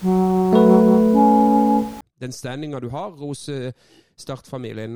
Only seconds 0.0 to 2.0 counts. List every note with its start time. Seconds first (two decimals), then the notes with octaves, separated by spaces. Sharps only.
0.02 F#3
0.53 A3 B4
1.13 C#4